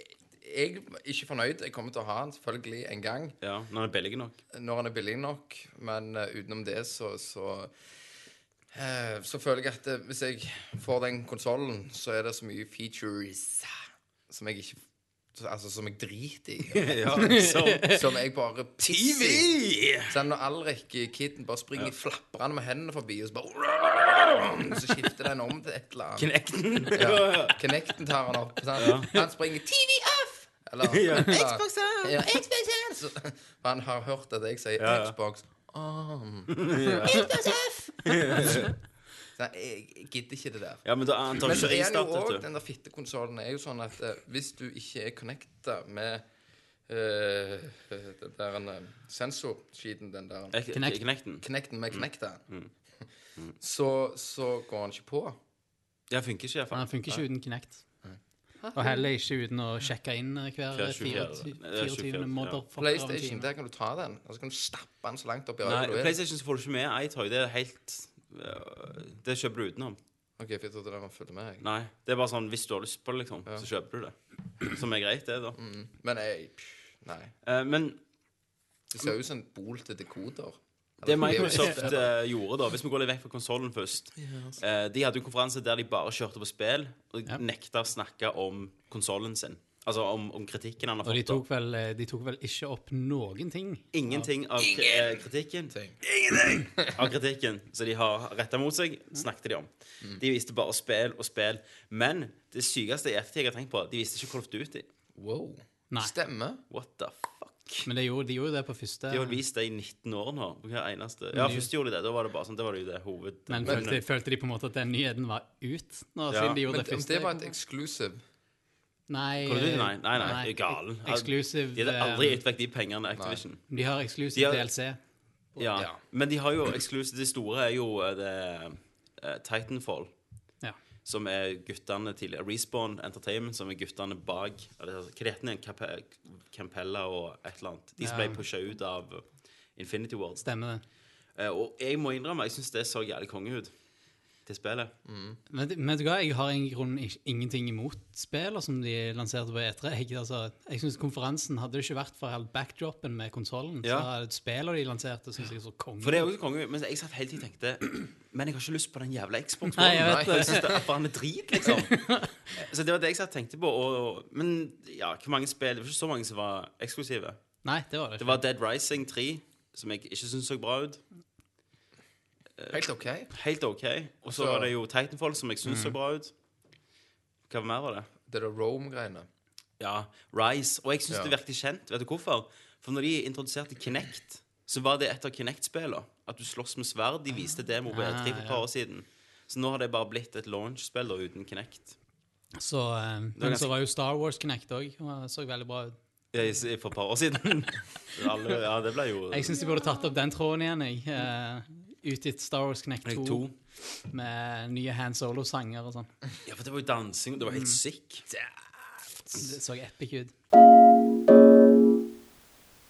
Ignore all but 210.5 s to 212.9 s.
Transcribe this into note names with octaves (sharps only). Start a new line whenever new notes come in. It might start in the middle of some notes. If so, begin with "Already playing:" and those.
A#3 C#4 F4 G#4 D#5 F5
A#3 C#4 F4 G#4 C#5 D#5